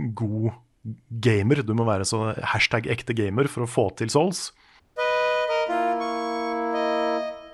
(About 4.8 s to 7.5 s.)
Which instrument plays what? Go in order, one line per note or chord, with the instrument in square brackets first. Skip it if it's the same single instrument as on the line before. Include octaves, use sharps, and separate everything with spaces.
[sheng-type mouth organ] B4 D#5
A#4 D#5
[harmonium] A#3 E4 [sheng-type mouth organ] F4
[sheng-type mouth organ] C#6
D#5